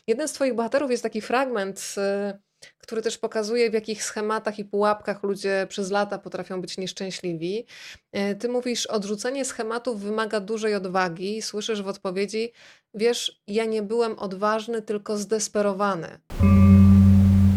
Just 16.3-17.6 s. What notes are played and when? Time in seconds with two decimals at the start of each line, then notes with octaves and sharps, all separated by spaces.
16.40 F#2 G3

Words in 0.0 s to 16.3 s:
Jeden z Twoich bohaterów jest taki fragment który też pokazuje, w jakich schematach i pułapkach ludzie przez lata potrafią być nieszczęśliwi. E, ty mówisz, odrzucenie schematów wymaga dużej odwagi. Słyszysz w odpowiedzi, wiesz, ja nie byłem odważny, tylko zdesperowany.